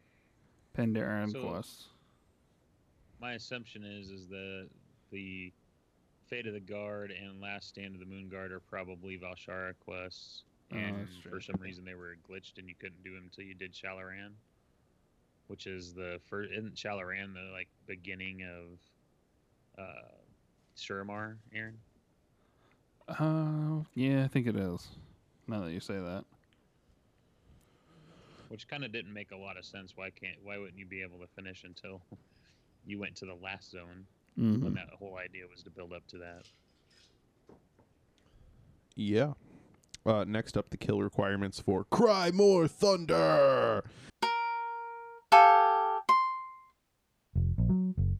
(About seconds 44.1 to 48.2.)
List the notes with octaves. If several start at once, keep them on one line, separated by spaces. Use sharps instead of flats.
A#4
G4 A4 F5 G#5
C6
F1
A#1
F#3
F#1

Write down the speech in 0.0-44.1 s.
Pandaren So- quests. My assumption is is that the Fate of the Guard and Last Stand of the Moon Guard are probably Val'sharah quests. Oh, And true. for some reason they were glitched and you couldn't do them until you did Shal'Aran. Which is the first isn't Shal'Aran the like beginning of uh Suramar, Aaron? Uh yeah, I think it is. Now that you say that. Which kind of didn't make a lot of sense. Why can't why wouldn't you be able to finish until you went to the last zone Mhm. when that whole idea was to build up to that? Yeah. Uh, next up, the kill requirements for Cry More Thunder